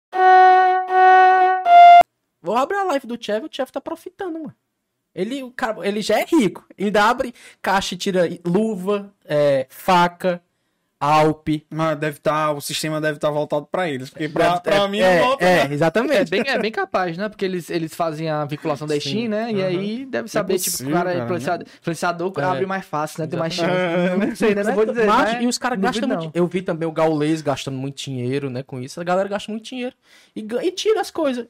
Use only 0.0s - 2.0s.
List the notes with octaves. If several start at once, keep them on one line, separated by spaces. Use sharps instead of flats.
F#4
F#4
F5